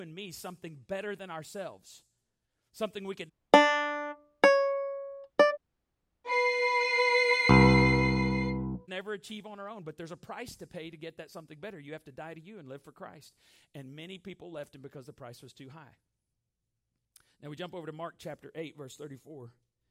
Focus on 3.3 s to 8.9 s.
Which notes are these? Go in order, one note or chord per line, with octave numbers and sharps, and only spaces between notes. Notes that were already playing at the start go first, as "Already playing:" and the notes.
D4
C#5
D5
B4 C7
C2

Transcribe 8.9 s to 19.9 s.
never achieve on our own, but there's a price to pay to get that something better. You have to die to you and live for Christ. And many people left him because the price was too high. Now we jump over to Mark chapter 8, verse 34.